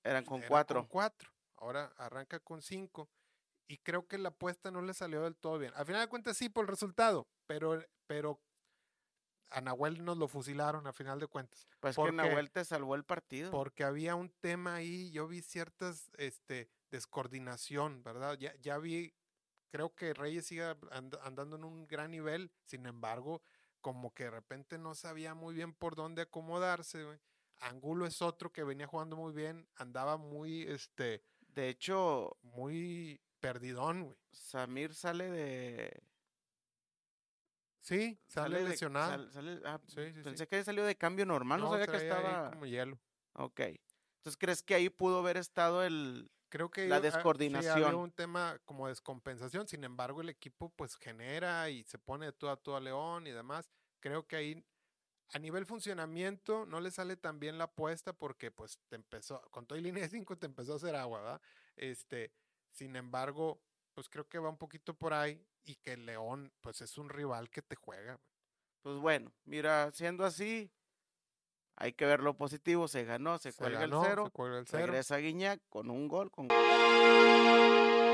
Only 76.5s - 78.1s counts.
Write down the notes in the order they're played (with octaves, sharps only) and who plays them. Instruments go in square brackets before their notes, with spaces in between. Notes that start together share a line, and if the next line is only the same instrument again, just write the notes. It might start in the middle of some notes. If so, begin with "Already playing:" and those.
Already playing: [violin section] A#3 F4 G#4
F5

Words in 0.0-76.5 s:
Eran con era cuatro. Con cuatro. Ahora arranca con cinco. Y creo que la apuesta no le salió del todo bien. Al final de cuentas sí por el resultado, pero, pero a Nahuel nos lo fusilaron a final de cuentas. Pues que porque- Nahuel te salvó el partido. Porque había un tema ahí, yo vi ciertas este, descoordinación, ¿verdad? Ya, ya vi, creo que Reyes sigue and- andando en un gran nivel, sin embargo, como que de repente no sabía muy bien por dónde acomodarse, güey. Angulo es otro que venía jugando muy bien, andaba muy, este, De hecho, muy perdidón, güey. Samir sale de. Sí, sale, de- lesionado. sal- sale- ah, Sí, sí, pensé sí. que salió de cambio normal, no, sabía que estaba. como hielo. Ok. Entonces, ¿crees que ahí pudo haber estado el. Creo que La sí, descoordinación. había un tema como descompensación, sin embargo el equipo pues genera y se pone de todo a todo a León y demás. Creo que ahí a nivel funcionamiento no le sale tan bien la apuesta porque pues te empezó, con toda línea de 5 te empezó a hacer agua, ¿verdad? Este, sin embargo, pues creo que va un poquito por ahí y que el León pues es un rival que te juega. Pues bueno, mira, siendo así, hay que ver lo positivo. Se ganó, se, Se cuelga ganó, el se cero. cuelga el cero. Regresa Guiñac con un gol, con